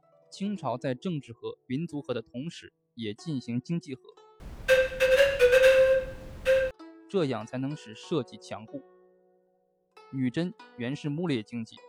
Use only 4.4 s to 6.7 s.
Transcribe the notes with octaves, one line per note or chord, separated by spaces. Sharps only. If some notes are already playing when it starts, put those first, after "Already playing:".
C5
C5
C5
C#5
B4
C5
C5
C5